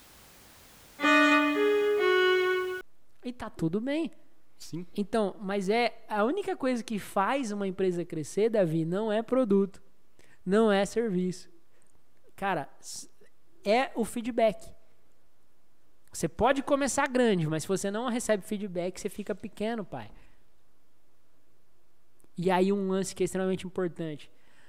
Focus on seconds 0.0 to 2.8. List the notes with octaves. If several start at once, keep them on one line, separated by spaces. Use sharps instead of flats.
D4 D#5
G#4
F#4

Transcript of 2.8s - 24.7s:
E tá tudo bem. Sim. Então, mas é a única coisa que faz uma empresa crescer, Davi, não é produto, não é serviço. Cara, é o feedback. Você pode começar grande, mas se você não recebe feedback, você fica pequeno, pai. E aí um lance que é extremamente importante.